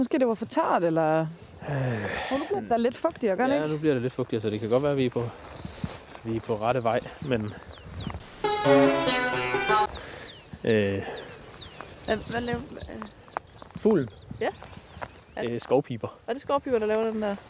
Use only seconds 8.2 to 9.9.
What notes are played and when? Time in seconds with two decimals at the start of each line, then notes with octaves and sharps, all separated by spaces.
8.44 G#4
8.64 C3
8.86 E4
9.07 B3
9.33 B2
9.54 G4
9.69 G#3